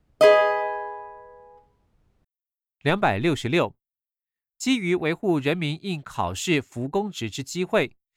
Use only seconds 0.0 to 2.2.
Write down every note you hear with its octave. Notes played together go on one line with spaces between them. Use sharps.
G#4 B4 D#5